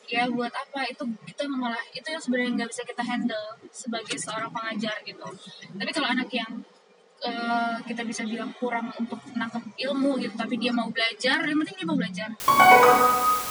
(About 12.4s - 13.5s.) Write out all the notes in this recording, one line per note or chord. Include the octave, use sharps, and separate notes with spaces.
C#6
F#5
B4
D#6